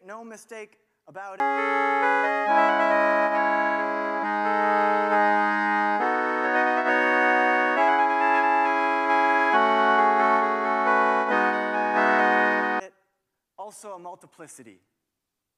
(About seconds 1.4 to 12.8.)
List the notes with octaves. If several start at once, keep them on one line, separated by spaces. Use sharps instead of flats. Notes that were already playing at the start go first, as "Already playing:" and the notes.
Already playing: C#4 G#4
A4
B4
D#5
G#3 C#4 E4 G#5
E5
F#5
E5
D#5
C#5
G#4
G#3 D#4 G#4
A4
G#4
B3 D#4 F#4 A4
C#5
D#5
D#5
E5
C#5
C#4 E4 G#4 E5
F#5
G#5
G#5
A5
G#5
A5
G#5
G#5
A3 C#4 F#4 F#5
G#4
A4
G#4
A4
B4
G#3 B3 D#4 F#4 D#5
F#5
G#5
E5
D#5
D#5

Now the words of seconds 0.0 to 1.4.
no mistake about